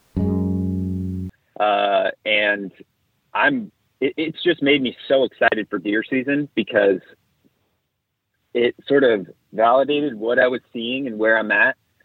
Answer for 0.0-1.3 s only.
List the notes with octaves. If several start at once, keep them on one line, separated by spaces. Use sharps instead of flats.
F#2 G#3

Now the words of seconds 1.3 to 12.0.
Uh, and I'm it, it's just made me so excited for deer season because it sort of validated what I was seeing and where I'm at,